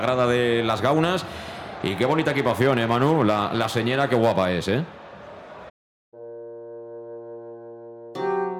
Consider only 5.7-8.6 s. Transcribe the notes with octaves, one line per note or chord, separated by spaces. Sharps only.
A#2
C3 F#3 G4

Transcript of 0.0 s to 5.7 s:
grada de las Gaunas. Y qué bonita equipación, ¿eh, Manu? La, la señora, qué guapa es, ¿eh?